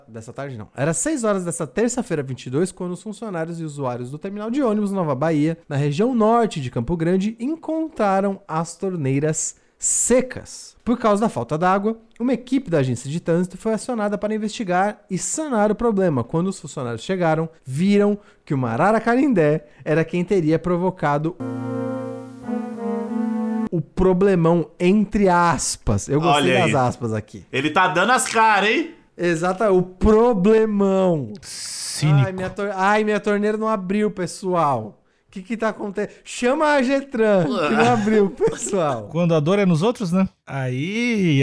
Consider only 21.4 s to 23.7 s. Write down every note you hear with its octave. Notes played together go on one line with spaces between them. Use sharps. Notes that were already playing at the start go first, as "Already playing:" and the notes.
Already playing: A#2 A#3 C4
A3 B3
G#3 A#3
A3 B3